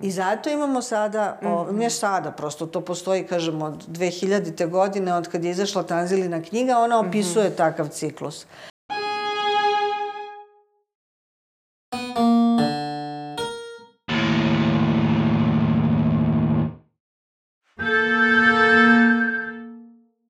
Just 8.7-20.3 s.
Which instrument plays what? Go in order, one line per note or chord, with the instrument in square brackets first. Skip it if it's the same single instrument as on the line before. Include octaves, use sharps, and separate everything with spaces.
[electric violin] G#4 G#5
[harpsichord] B3
A#3
D3
A#4
[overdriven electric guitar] D#2 A2
[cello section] A#3 A4 [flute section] G6